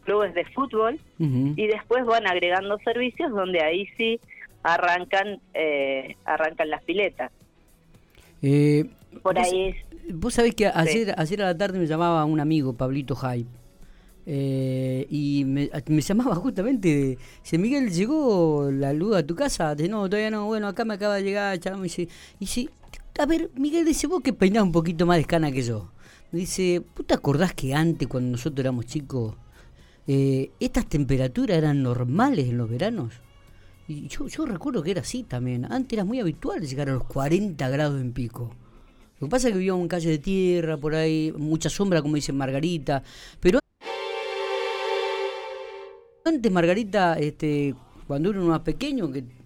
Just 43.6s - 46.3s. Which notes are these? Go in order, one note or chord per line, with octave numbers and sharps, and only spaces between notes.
G4 A4 A#4 C5 C#5